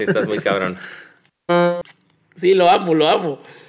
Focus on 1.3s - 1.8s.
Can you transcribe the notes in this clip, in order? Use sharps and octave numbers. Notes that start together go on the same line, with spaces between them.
F3